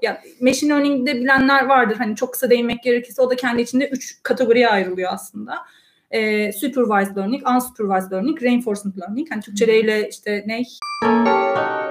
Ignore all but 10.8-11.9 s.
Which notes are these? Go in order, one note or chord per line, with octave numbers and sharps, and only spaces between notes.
D6
A#3 C#4 E4 A4
G4 A#4 C#5 A5
D#4 F#4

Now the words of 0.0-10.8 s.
Ya machine learning'de bilenler vardır. Hani çok kısa değinmek gerekirse o da kendi içinde üç kategoriye ayrılıyor aslında. Ee, supervised learning, unsupervised learning, reinforcement learning. Hani Türkçeleriyle işte ne?